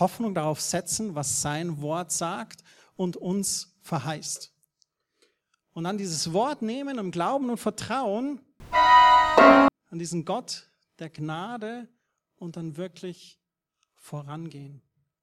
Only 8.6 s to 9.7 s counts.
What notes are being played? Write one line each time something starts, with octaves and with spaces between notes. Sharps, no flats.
D#4 D#5 F5 F#5 B5
G3 G#3 C4 C#4 E5 F5 C#6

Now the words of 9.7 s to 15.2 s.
an diesen Gott der Gnade und dann wirklich vorangehen.